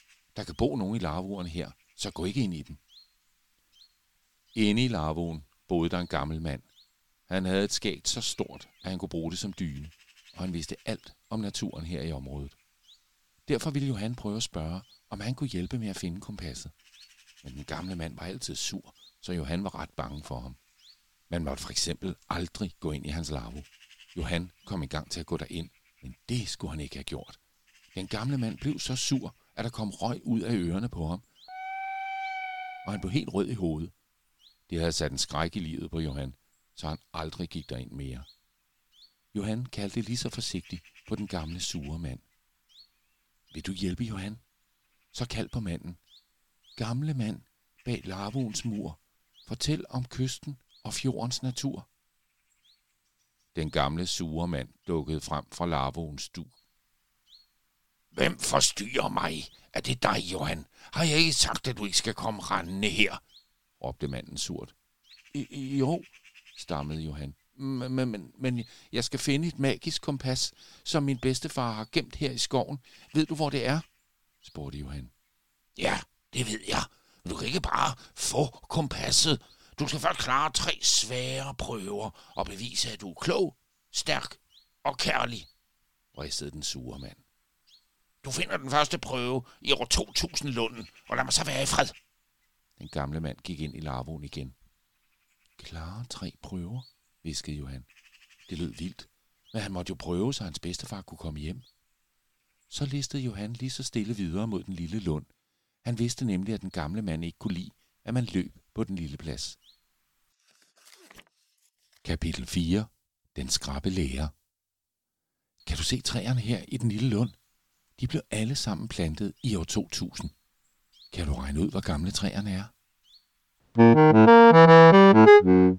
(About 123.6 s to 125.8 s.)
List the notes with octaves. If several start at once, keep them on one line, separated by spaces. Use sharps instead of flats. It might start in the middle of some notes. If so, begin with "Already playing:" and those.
A#2
D#3
A2
A#3
E3
E3
G3
A2
G#4
F#2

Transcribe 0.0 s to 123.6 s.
Der kan bo nogen i lavvoerne her, så gå ikke ind i dem. Inde i lavvoen boede der en gammel mand. Han havde et skægt så stort, at han kunne bruge det som dyne, og han vidste alt om naturen her i området. Derfor ville Johan prøve at spørge, om han kunne hjælpe med at finde kompasset. Men den gamle mand var altid sur, så Johan var ret bange for ham. Man måtte for eksempel aldrig gå ind i hans lavvo. Johan kom i gang til at gå derind, men det skulle han ikke have gjort. Den gamle mand blev så sur, at der kom røg ud af ørerne på ham, og han blev helt rød i hovedet. Det havde sat en skræk i livet på Johan, så han aldrig gik derind mere. Johan kaldte lige så forsigtigt på den gamle sure mand. Vil du hjælpe, Johan? Så kald på manden. Gamle mand bag lavvoens mur. Fortæl om kysten og fjordens natur. Den gamle sure mand dukkede frem fra lavvoens stu. Hvem forstyrrer mig? Er det dig, Johan? Har jeg ikke sagt, at du ikke skal komme rendende her? Råbte manden surt. Jo, stammede Johan. men, men, men jeg skal finde et magisk kompas, som min bedstefar har gemt her i skoven. Ved du, hvor det er? spurgte Johan. Ja, det ved jeg. Men du kan ikke bare få kompasset. Du skal først klare tre svære prøver og bevise, at du er klog, stærk og kærlig, ristede den sure mand. Du finder den første prøve i år 2000 Lunden, og lad mig så være i fred. Den gamle mand gik ind i larvoen igen. Klare tre prøver, viskede Johan. Det lød vildt, men han måtte jo prøve, så hans bedstefar kunne komme hjem. Så listede Johan lige så stille videre mod den lille lund. Han vidste nemlig, at den gamle mand ikke kunne lide, at man løb på den lille plads. Kapitel 4. Den skrabe lærer. Kan du se træerne her i den lille lund? De blev alle sammen plantet i år 2000. Kan du regne ud, hvor gamle træerne er?